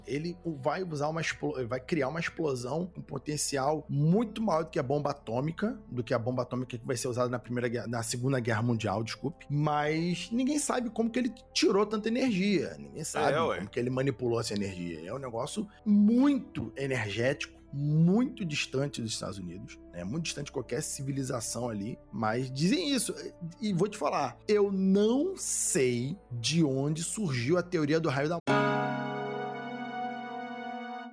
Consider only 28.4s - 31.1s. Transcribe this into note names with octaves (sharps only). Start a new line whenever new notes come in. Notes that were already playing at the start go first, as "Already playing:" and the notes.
C#3 G#3 A#3 B3 F#5